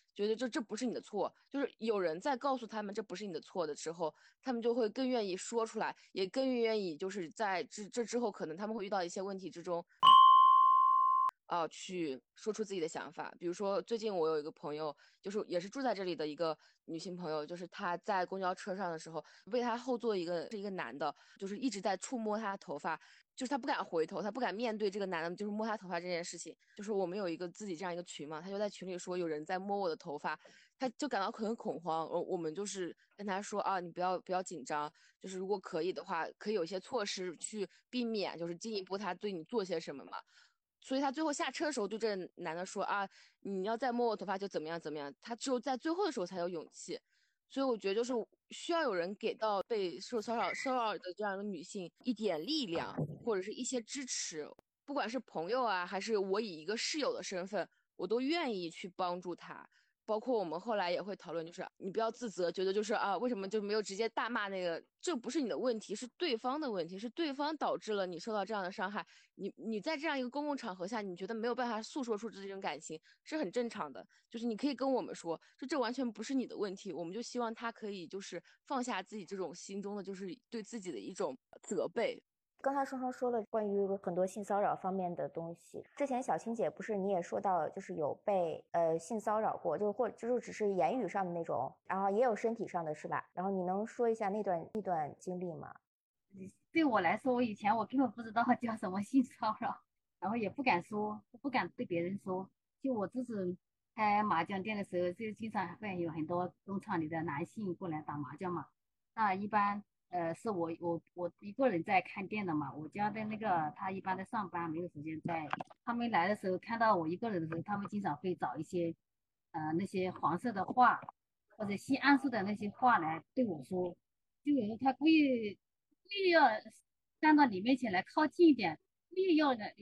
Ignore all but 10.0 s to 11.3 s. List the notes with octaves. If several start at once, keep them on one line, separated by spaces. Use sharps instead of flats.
C6 C#6 F#7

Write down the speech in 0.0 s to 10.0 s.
觉得这这不是你的错，就是有人在告诉他们这不是你的错的时候，他们就会更愿意说出来，也更愿意就是在这这之后，可能他们会遇到一些问题之中。